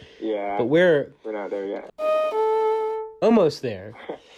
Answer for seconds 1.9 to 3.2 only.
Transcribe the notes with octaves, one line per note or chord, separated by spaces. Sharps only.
D#5
A4